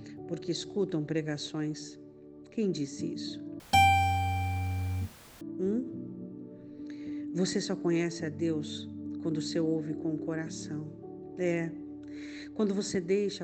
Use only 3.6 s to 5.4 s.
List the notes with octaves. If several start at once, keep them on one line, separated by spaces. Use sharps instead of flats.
F#2 G5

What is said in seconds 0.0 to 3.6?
porque escutam pregações. Quem disse isso?